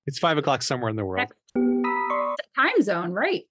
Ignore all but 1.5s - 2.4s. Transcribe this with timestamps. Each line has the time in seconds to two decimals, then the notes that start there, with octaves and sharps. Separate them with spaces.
1.56 B3 G4
1.84 A#5 B5 D#6 E6 B6
2.10 D5 C6 C#6